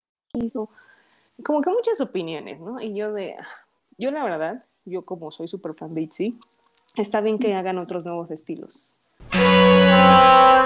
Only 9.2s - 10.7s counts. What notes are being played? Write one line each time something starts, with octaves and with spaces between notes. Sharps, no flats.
F#2 B4 C#5
C4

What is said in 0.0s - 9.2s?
mismo. Como que muchas opiniones, ¿no? Y yo de, yo la verdad, yo como soy súper fan de ITZY, está bien que hagan otros nuevos estilos.